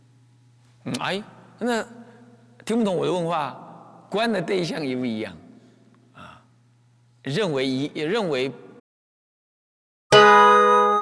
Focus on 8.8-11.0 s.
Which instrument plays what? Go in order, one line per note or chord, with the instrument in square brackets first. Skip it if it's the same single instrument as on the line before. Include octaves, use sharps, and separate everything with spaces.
[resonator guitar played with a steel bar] G#3 [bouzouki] B4 [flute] D#6